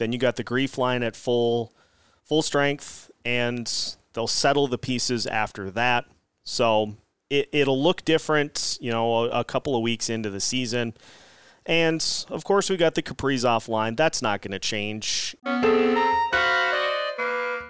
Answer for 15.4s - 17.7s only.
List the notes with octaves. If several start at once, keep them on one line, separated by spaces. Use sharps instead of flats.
B3 C#4
C4 G#4 A4 E7
A#5
F#4 C5 F5 B5 F#6
D5 D#5
A#3 B4